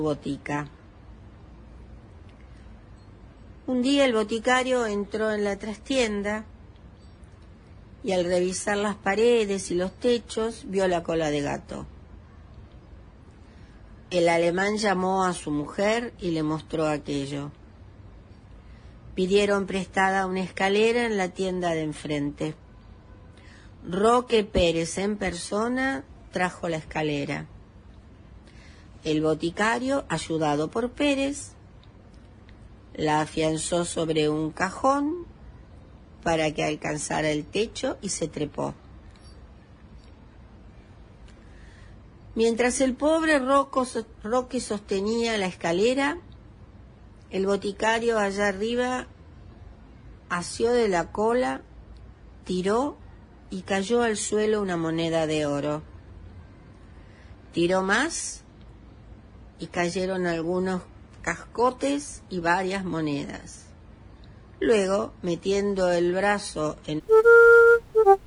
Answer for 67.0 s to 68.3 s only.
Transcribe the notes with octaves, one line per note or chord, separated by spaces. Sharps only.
A4
A#4
A4
G4